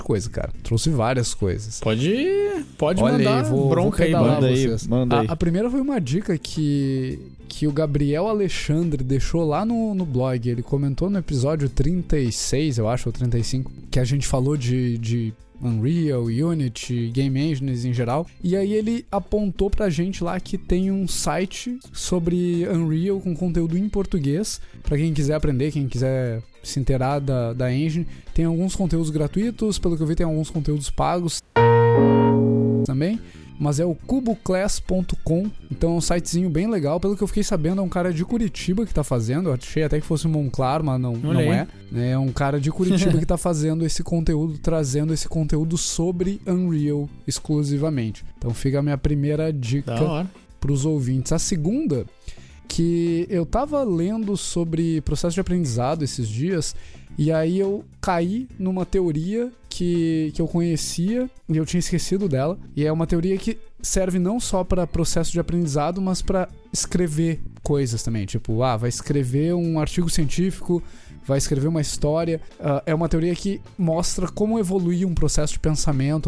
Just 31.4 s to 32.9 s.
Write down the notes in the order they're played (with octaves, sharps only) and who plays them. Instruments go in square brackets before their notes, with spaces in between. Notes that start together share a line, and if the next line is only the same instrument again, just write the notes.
[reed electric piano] A#2 [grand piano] A#4
[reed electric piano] A#3 C#4 G#4